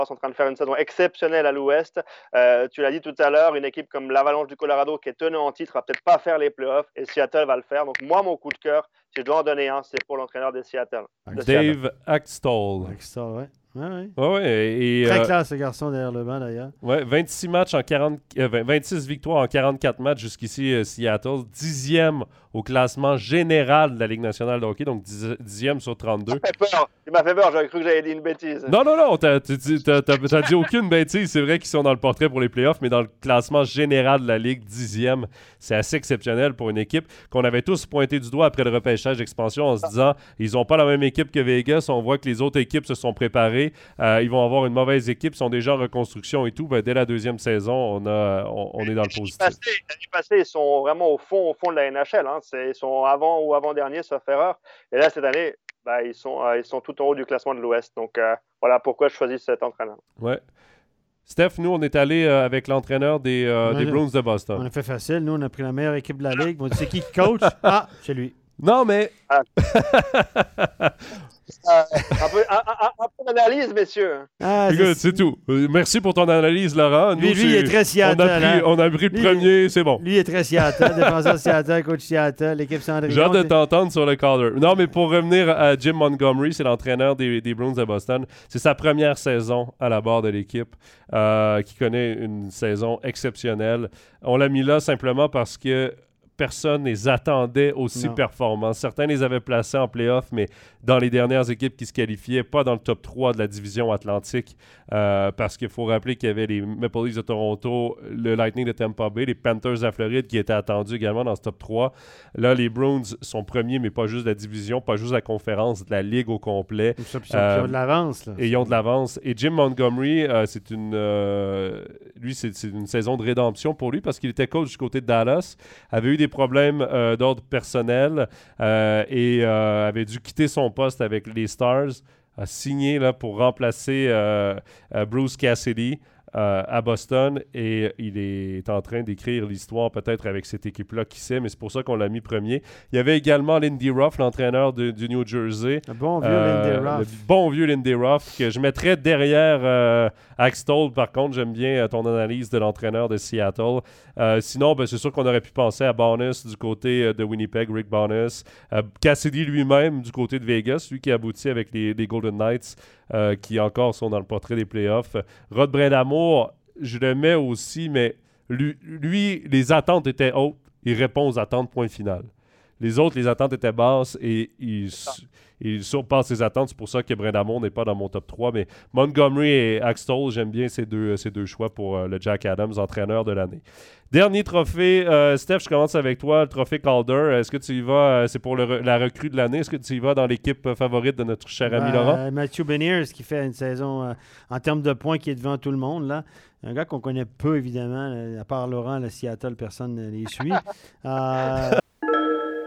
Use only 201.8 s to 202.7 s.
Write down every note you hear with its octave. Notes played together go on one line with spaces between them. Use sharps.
D#4
A#4
D5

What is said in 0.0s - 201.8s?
Ils sont en train de faire une saison exceptionnelle à l'Ouest. Euh, tu l'as dit tout à l'heure, une équipe comme l'Avalanche du Colorado qui est tenue en titre va peut-être pas faire les playoffs et Seattle va le faire. Donc, moi, mon coup de cœur, si je dois en donner un, c'est pour l'entraîneur de Seattle. Dave Axtell. Axtell, ouais. Ouais, ouais. et, Très euh, classe, ce garçon derrière le banc, d'ailleurs. Ouais, 26 matchs en 40, 26 euh, victoires en 44 matchs jusqu'ici, euh, Seattle. Dixième au classement général de la Ligue nationale de hockey, donc dixième sur 32. Ça fait peur. Il m'a fait peur, j'avais cru que j'avais dit une bêtise. Non, non, non, t'as dit aucune bêtise. C'est vrai qu'ils sont dans le portrait pour les playoffs, mais dans le classement général de la Ligue, dixième, c'est assez exceptionnel pour une équipe qu'on avait tous pointé du doigt après le repêchage d'expansion en se disant ils n'ont pas la même équipe que Vegas. On voit que les autres équipes se sont préparées. Euh, ils vont avoir une mauvaise équipe, ils sont déjà en reconstruction et tout. Ben, dès la deuxième saison, on, a, on, est dans le positif. L'année passée, ils sont vraiment au fond, au fond de la NHL. Hein. Ils sont avant ou avant-dernier, sauf erreur. Et là, cette année, ben, ils, sont, euh, ils sont tout en haut du classement de l'Ouest. Donc, euh, voilà pourquoi je choisis cet entraîneur. Ouais. Steph, nous, on est allé avec l'entraîneur des, des Bruins de Boston. On a fait facile. Nous, on a pris la meilleure équipe de la Ligue. On dit, c'est qui qui coach? Ah, c'est lui. Non, mais. Ah. Euh, un, peu, d'analyse, messieurs. Ah, c'est tout. Euh, merci pour ton analyse, Laurent. lui, lui est, très Seattle. On a pris, on a pris le premier, c'est bon. Lui est très Seattle, défenseur Seattle, coach Seattle, l'équipe Cendrillon. J'ai hâte de t'entendre sur le caller. Non, mais pour revenir à Jim Montgomery, c'est l'entraîneur des, des Bruins de Boston. C'est sa première saison à la barre de l'équipe, euh, qui connaît une saison exceptionnelle. On l'a mis là simplement parce que personne les attendait aussi performants. Certains les avaient placés en playoff, mais dans les dernières équipes qui se qualifiaient, pas dans le top 3 de la division Atlantique, euh, parce qu'il faut rappeler qu'il y avait les Maple Leafs de Toronto, le Lightning de Tampa Bay, les Panthers à Floride qui étaient attendus également dans ce top 3. Là, les Bruins sont premiers, mais pas juste de la division, pas juste de la conférence, de la ligue au complet. Ils ont de l'avance. Et ils ont de l'avance. Et Jim Montgomery, euh, c'est une, euh, lui, c'est une saison de rédemption pour lui parce qu'il était coach du côté de Dallas, avait eu des problèmes euh, d'ordre personnel euh, et euh, avait dû quitter son poste avec les Stars, a signé là, pour remplacer Bruce Cassidy. Euh, à Boston et il est en train d'écrire l'histoire peut-être avec cette équipe-là, qui sait, mais c'est pour ça qu'on l'a mis premier. Il y avait également Lindy Ruff, l'entraîneur du New Jersey. Le bon vieux Lindy Ruff. Le bon vieux Lindy Ruff, que je mettrais derrière euh, Axtol. Par contre, j'aime bien euh, ton analyse de l'entraîneur de Seattle. sinon, ben, c'est sûr qu'on aurait pu penser à Bonus du côté de Winnipeg, Rick Bonus. Cassidy lui-même du côté de Vegas, lui qui aboutit avec les, les Golden Knights. Euh, qui encore sont dans le portrait des playoffs. Rod Brindamour, je le mets aussi, mais lui, lui, les attentes étaient hautes. Il répond aux attentes, point final. Les autres, les attentes étaient basses et il, il surpasse ses attentes. C'est pour ça que Brindamont n'est pas dans mon top 3. Mais Montgomery et Axtell, j'aime bien ces deux, ces deux choix pour euh, le Jack Adams, entraîneur de l'année. Dernier trophée, euh, Steph, je commence avec toi, le trophée Calder. Est-ce que tu y vas, euh, c'est pour la recrue de l'année, est-ce que tu y vas dans l'équipe favorite de notre cher ami ben, Laurent? Matthew Beniers qui fait une saison en termes de points qui est devant tout le monde. là. Un gars qu'on connaît peu, évidemment, à part Laurent, le Seattle, personne ne les suit.